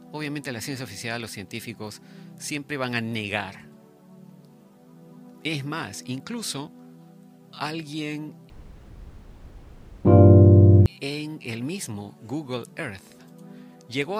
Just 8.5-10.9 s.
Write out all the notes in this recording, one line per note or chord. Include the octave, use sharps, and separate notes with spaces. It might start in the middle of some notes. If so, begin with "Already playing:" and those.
G2 A#2 E3 G3 F4